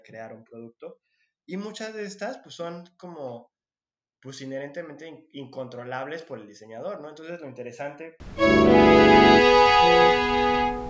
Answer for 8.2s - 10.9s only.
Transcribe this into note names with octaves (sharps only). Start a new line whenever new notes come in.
D2 G2 E4 C#5
B3 G#4
F3
G#5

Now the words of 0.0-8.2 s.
crear un producto. Y muchas de estas pues son como pues inherentemente incontrolables por el diseñador, ¿no? Entonces lo interesante,